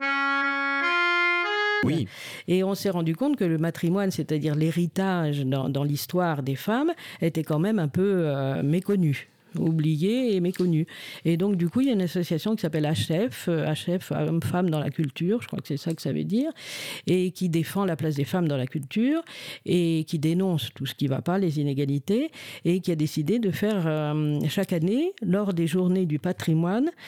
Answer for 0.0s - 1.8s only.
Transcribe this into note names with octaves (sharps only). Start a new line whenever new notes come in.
C#4
C#4
F4
G#4